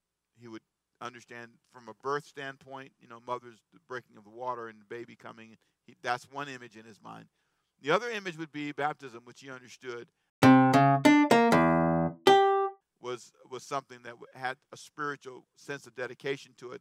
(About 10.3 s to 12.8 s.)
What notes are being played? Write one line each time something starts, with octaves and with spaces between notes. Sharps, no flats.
C3
C#3
D4
A#3
E2
G4